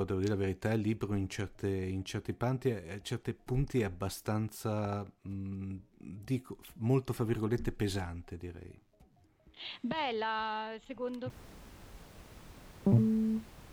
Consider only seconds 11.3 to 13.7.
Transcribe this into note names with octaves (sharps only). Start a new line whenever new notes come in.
G3
A#2
A3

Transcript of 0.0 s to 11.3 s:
devo dire la verità, il libro in, certe, in certi, punti, eh, punti è abbastanza, mh, dico, molto fra virgolette pesante direi. Beh, la- secondo